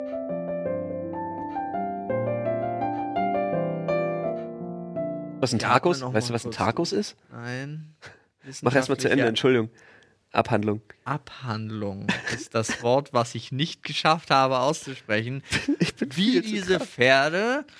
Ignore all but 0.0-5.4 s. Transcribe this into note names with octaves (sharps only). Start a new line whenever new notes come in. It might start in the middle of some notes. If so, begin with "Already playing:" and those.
Already playing: C4 D5
E5
F3 D5
D5
G2 C5
C5
E4
A5
D4 A5
G5
G3 F5
A#2 C5
D5
F4 E5
F5
D4 G5
G5
G3 F5
D5
E3 C5
F4 D5
A#3 E5
F3
D3 E5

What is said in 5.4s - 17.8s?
was ein Tacos? Weißt du, was ein Tacos ist? Nein. Mach erst mal zu Ende, Entschuldigung. Abhandlung. Abhandlung ist das Wort, was ich nicht geschafft habe auszusprechen. Wie diese Pferde